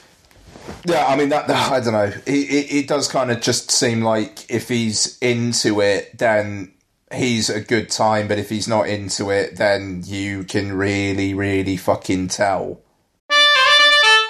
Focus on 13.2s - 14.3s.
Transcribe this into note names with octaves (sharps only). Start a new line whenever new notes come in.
D5
C5
D5
D5
D5
A4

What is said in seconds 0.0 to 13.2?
Yeah, I mean that. I don't know. It, it, it does kind of just seem like if he's into it, then he's a good time. But if he's not into it, then you can really, really fucking tell.